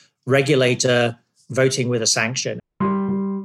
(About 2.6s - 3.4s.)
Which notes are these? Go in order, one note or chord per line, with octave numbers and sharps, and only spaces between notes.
G3 C6
G3